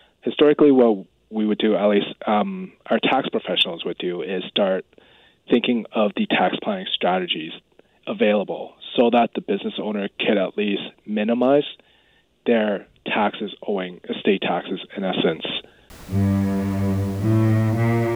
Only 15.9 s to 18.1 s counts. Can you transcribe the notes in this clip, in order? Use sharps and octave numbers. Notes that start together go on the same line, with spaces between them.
G2
A2
A#2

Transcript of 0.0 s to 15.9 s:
Historically, what we would do, at least um, our tax professionals would do, is start thinking of the tax planning strategies available so that the business owner can at least minimize their taxes owing estate taxes in essence.